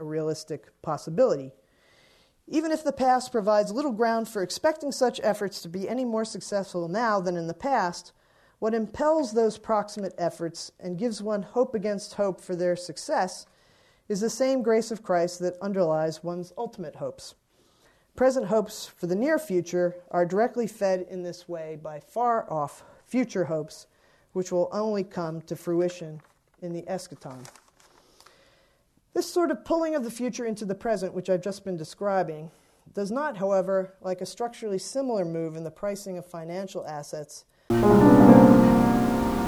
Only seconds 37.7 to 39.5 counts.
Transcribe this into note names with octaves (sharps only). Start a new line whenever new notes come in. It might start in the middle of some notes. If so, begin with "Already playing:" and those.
Already playing: A#2
G#3
C2
D4
B3 C#4
C2
A#3 C4
F3